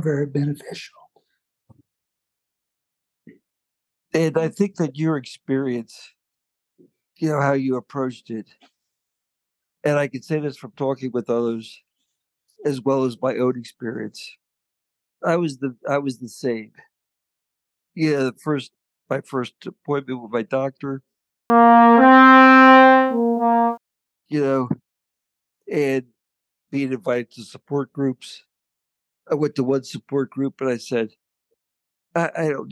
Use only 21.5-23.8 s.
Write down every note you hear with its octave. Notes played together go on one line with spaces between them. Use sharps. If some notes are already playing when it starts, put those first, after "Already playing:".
Already playing: A#3
C4
A#3
A#3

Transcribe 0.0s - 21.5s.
very beneficial. And I think that your experience, you know, how you approached it, and I can say this from talking with others as well as my own experience. I was the I was the same. Yeah, first my first appointment with my doctor,